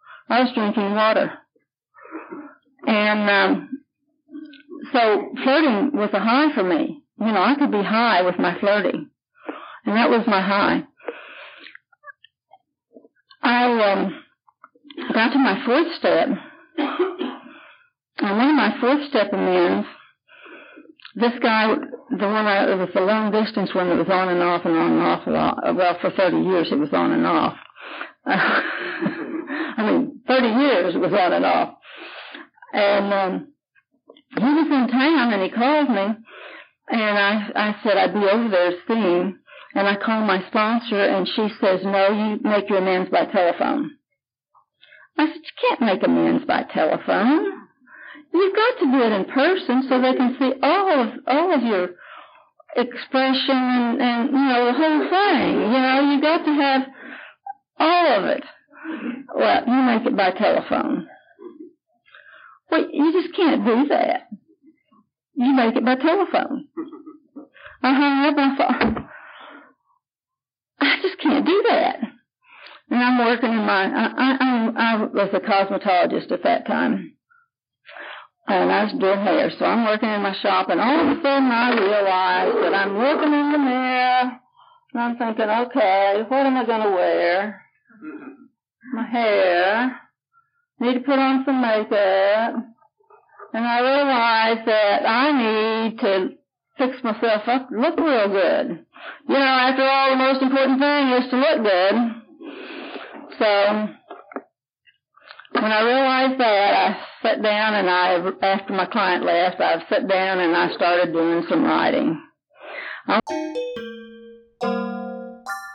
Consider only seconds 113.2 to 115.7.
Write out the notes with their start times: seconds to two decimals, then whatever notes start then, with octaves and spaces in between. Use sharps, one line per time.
113.27 D#4 F4 D#5 G5 A5
113.55 B4
113.76 A3 A#4 G7
114.61 G3 A#3 A#4 C5 F5 F#5
115.46 G5 C6 D6 F6 A6